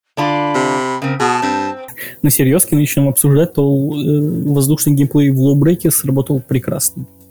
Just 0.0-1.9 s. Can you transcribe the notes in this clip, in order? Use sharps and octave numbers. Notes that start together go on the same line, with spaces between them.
D3 D4 F4 B5
C3
C#3 C4 A#4
B2 F#4 G#4 A5
G2 C4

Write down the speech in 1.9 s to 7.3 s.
на серьезке начнем обсуждать, то э, воздушный геймплей в Lawbreaker сработал прекрасно.